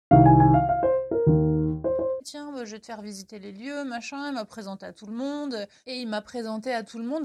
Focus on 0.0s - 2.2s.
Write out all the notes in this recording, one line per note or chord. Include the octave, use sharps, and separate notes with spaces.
C2 C3 D#3 F5
G#5
G#5
F5
F5
C5
A#4
D#2 D#3
C5
C5